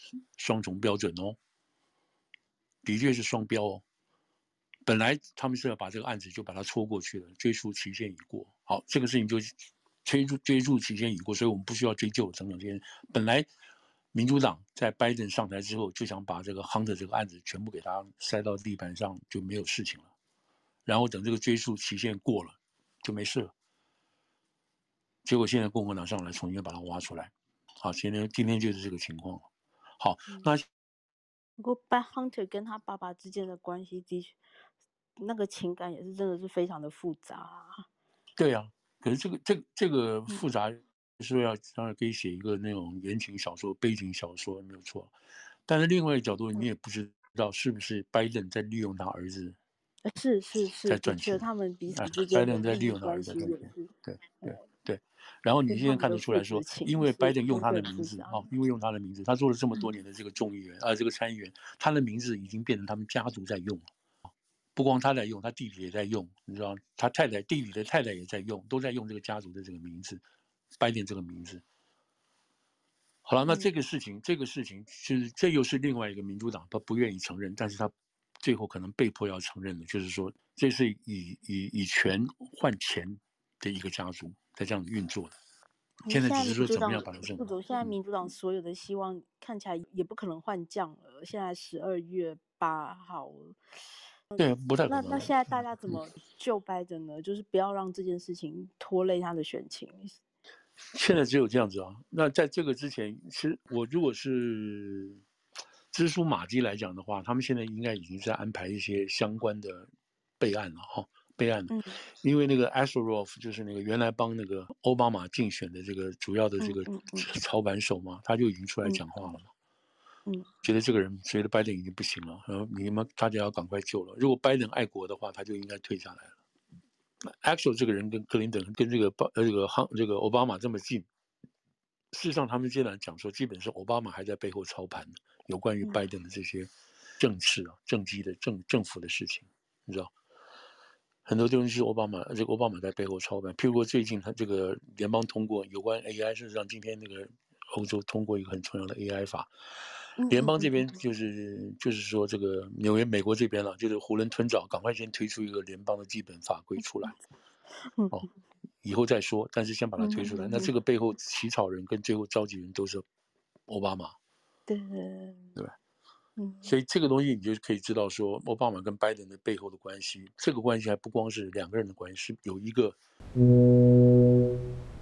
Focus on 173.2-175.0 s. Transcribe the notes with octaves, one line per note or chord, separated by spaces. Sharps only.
B2